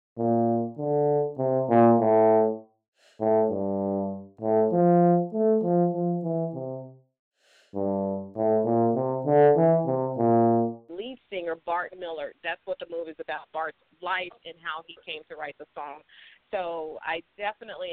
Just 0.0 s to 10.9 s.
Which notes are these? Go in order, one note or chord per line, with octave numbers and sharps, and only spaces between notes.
A#2
D3
C3
A#2
A2
A2
G2
A2
F3
A3
F3
F3
E3
C3
G2
A2
A#2
C3
D3
E3
C3
A#2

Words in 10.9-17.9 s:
lead singer Bart Millard. That's what the movie's about, Bart's life and how he came to write the song. So I definitely